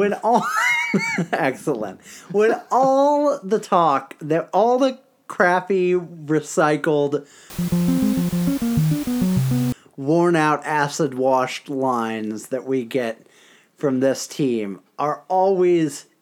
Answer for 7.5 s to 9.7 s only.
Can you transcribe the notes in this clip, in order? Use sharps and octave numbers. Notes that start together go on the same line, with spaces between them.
F3
F3
C4
G#3
F3
F3
C#4
A#3
D#3
D4
B3
F#3
C3
B3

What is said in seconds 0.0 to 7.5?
when all excellent when all the talk that all the crappy recycled